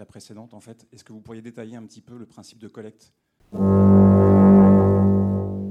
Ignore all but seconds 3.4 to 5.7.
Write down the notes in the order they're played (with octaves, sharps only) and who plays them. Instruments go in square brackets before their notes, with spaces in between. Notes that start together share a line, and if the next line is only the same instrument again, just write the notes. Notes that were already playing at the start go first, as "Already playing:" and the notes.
[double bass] G1 G2